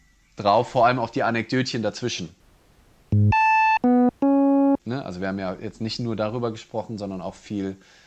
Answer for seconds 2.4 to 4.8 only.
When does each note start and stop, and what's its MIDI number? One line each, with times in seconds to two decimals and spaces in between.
3.12 3.31 44
3.32 3.77 81
3.84 4.09 59
4.22 4.75 61